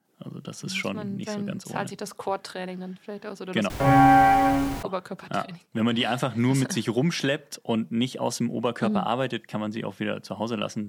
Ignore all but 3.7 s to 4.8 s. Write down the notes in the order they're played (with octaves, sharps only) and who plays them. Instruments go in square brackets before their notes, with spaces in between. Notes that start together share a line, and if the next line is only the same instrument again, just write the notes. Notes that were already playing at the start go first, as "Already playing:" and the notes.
[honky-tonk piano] C#3 [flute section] C#4 G5